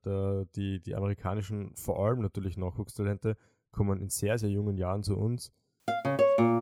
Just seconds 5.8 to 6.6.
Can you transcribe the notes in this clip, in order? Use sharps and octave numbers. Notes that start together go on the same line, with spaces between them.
F5
C#3
C#5
A#2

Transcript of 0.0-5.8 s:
Der, die, die amerikanischen, vor allem natürlich Nachwuchstalente, kommen in sehr, sehr jungen Jahren zu uns